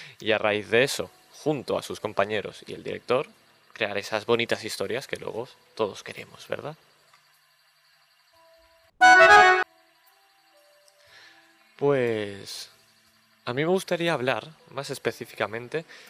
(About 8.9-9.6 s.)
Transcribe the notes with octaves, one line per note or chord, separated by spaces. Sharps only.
E4 F#5
F#4 E5
G#4 G#5
F#5
F#4